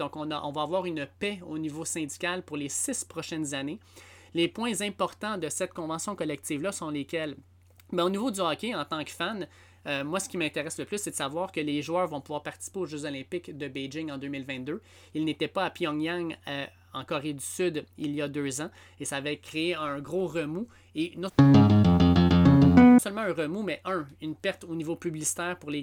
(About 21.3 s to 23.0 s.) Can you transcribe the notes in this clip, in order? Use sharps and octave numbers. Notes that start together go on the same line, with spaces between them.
C#3
G#2
G#2
F2
F2
F2
F2
C#3
F2
B3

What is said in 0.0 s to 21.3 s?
Donc, on, va avoir une paix au niveau syndical pour les six prochaines années. Les points importants de cette convention collective-là sont lesquels? Ben, au niveau du hockey, en tant que fan, euh, moi, ce qui m'intéresse le plus, c'est de savoir que les joueurs vont pouvoir participer aux Jeux olympiques de Beijing en 2022. Ils n'étaient pas à Pyongyang euh, en Corée du Sud il y a deux ans et ça avait créé un gros remous et non